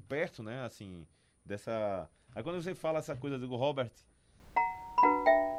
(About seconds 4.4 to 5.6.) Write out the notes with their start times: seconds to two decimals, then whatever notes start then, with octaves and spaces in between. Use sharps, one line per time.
4.56 F#5 A#5
4.98 B5
5.03 D4 F#4 B4 F#5 A#5
5.26 E5 G5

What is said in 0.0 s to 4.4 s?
perto, né? Assim, dessa. Aí quando você fala essa coisa do Robert,